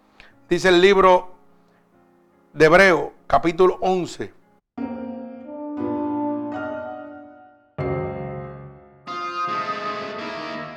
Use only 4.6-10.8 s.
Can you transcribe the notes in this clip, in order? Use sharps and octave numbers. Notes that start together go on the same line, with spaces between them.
A#3 C4
D4
A#2 B3
D#5 F#5 F6
C#2 F#3 C5 C7
F4 C5 D#6
G#3 A3
A#3 D#4 E4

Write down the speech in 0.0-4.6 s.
dice el libro de Hebreo, capítulo 11